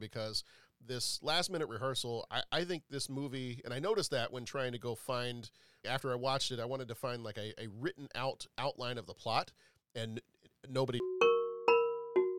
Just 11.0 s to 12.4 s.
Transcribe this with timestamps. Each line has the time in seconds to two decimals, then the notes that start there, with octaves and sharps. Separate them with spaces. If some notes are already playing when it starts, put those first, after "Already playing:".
Already playing: F#4
11.21 A#4 C#6
11.68 A#4 B5
12.16 F#4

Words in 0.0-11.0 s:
because this last minute rehearsal, I, I think this movie, and I noticed that when trying to go find after I watched it, I wanted to find like a, a written out outline of the plot, and nobody